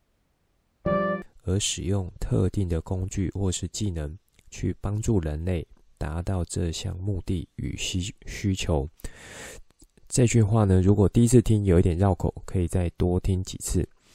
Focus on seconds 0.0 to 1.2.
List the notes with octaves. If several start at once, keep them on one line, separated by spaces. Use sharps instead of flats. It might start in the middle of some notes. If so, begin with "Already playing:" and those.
G2 F3 G3 D5